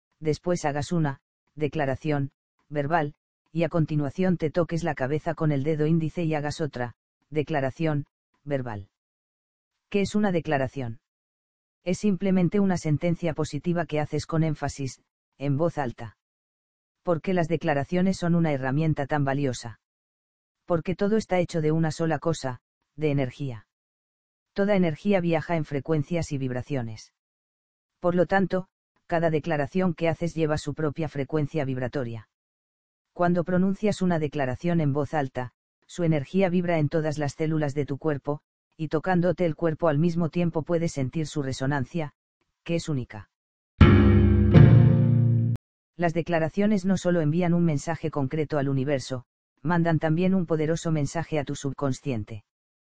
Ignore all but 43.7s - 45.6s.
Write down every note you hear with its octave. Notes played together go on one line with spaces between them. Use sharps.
C#2 G2
A#2 D3 F3